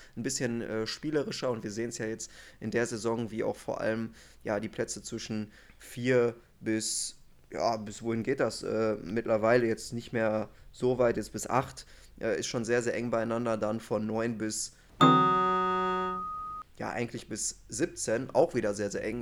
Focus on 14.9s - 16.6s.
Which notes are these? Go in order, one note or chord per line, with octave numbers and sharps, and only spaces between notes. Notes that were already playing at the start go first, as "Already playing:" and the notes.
D3 E3 F#3 C4 D#6